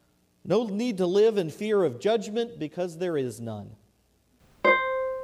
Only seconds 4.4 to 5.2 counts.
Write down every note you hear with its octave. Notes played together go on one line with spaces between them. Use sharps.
C5